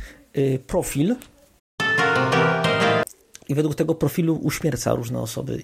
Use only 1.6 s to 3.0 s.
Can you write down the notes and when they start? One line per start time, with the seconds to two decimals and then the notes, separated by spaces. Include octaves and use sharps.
1.80 A4
1.98 F4 F#4 A#4
2.15 C3
2.32 E3 B3 G4 A#4
2.64 A#4 C5 D#5
2.80 A#2 A3 D#4 E4 F5 G5